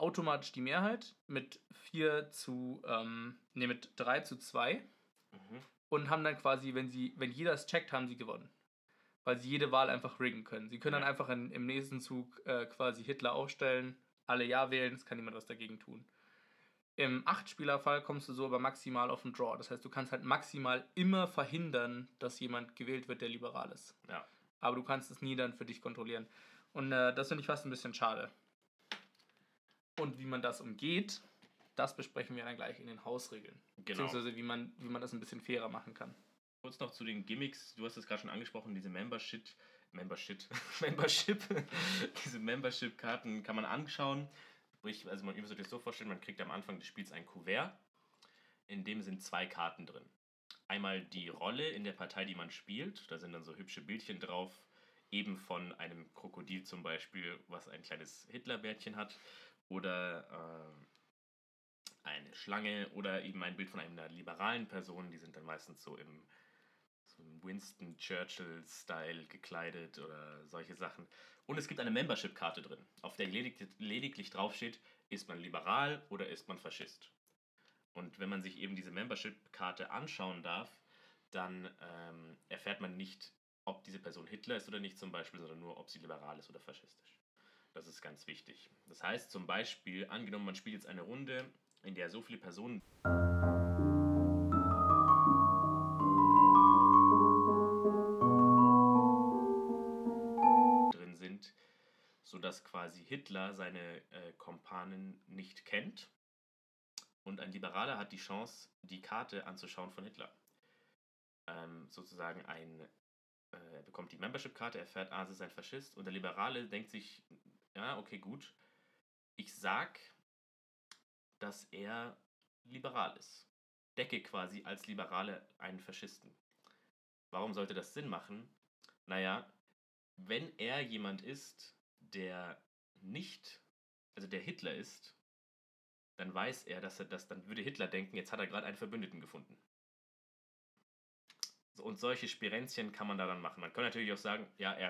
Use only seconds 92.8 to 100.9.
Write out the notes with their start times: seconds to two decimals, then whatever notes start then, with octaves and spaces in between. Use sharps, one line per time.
93.05 F2 F6
93.42 F2
93.79 D3
94.16 F2
94.52 F#2 E6
94.71 D#6
94.89 D#3 D6
95.08 C#6
95.26 F#2
95.63 D#3
96.00 G2 C6
96.18 B5
96.31 C6
96.36 G2 B5
96.55 D6
96.67 C#6
96.74 G2
96.80 C6
96.93 C#6
97.11 G#3
97.47 G#3
97.84 G#3
98.21 B2 C#6
98.39 C#6
98.58 B3 B5
98.95 A#3 A5
99.32 G4
99.69 A#3
100.06 A#3
100.38 G#5
100.43 B3 A5